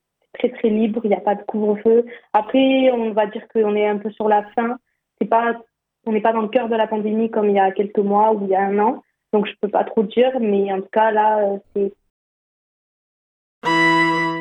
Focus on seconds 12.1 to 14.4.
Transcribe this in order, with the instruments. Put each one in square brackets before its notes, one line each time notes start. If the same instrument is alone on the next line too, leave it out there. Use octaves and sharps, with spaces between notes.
[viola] E3 B5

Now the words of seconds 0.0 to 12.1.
très très libre, il n'y a pas de couvre-feu. Après, on va dire qu'on est un peu sur la fin. C'est pas, on n'est pas dans le cœur de la pandémie comme il y a quelques mois ou il y a un an. Donc je peux pas trop dire, mais en tout cas là, euh, c'est